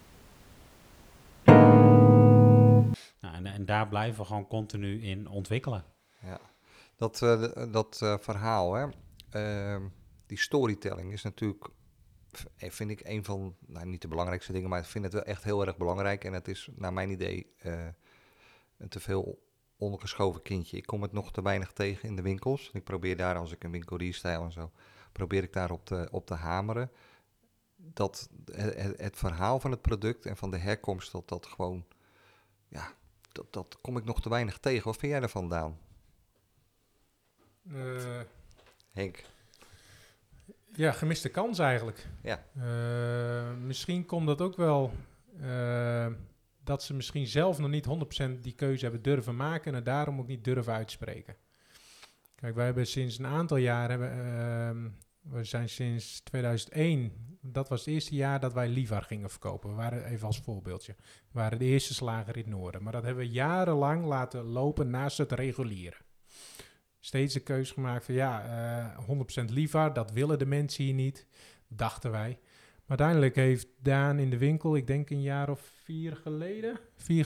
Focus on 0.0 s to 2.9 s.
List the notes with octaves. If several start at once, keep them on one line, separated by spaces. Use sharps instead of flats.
A2 D3 D#3 G#3 A#3 B3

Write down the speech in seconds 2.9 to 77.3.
Nou, en, en daar blijven we gewoon continu in ontwikkelen. Ja. Dat, eh, d- dat eh, verhaal, hè? ehm, die storytelling is natuurlijk, eh, vind ik, een van, nou niet de belangrijkste dingen, maar ik vind het wel echt heel erg belangrijk. En het is, naar mijn idee, eh, een te veel ondergeschoven kindje. Ik kom het nog te weinig tegen in de winkels. Ik probeer daar, als ik een winkel restyle en zo, probeer ik daar op te, op te hameren. Dat het, het- het verhaal van het product en van de herkomst, dat dat gewoon, ja, dat, dat kom ik nog te weinig tegen. Wat vind jij ervan, Daan? Eh, Henk? ja, gemiste kans eigenlijk. Ja. Eh, misschien komt dat ook wel eh, dat ze misschien zelf nog niet 100% die keuze hebben durven maken en het daarom ook niet durven uitspreken. Kijk, wij hebben sinds een aantal jaar, hebben, ehm, we zijn sinds 2001, dat was het eerste jaar dat wij Livar gingen verkopen. We waren even als voorbeeldje. We waren de eerste slager in het noorden. Maar dat hebben we jarenlang laten lopen naast het reguliere. Steeds de keuze gemaakt van ja, eh 100% Livar, dat willen de mensen hier niet, dachten wij. Maar uiteindelijk heeft Daan in de winkel, ik denk een jaar of vier geleden, vier